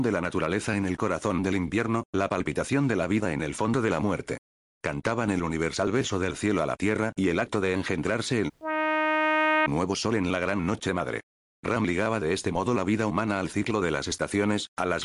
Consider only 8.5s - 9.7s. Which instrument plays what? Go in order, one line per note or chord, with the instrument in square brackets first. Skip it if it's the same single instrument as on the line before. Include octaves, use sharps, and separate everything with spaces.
[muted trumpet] D#4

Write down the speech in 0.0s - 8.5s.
de la naturaleza en el corazón del invierno, la palpitación de la vida en el fondo de la muerte. Cantaban el universal beso del cielo a la tierra y el acto de engendrarse el